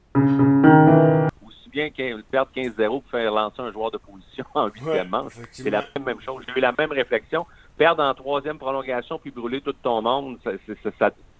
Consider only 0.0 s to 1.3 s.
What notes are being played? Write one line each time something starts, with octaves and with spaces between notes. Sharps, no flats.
C#3
C#3
D#3
E3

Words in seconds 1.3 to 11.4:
aussi bien perdre 15-0 pour faire lancer un joueur de position en 8e manche. C'est la même chose. J'ai eu la même réflexion perdre en troisième prolongation puis brûler tout ton monde, ça, ça,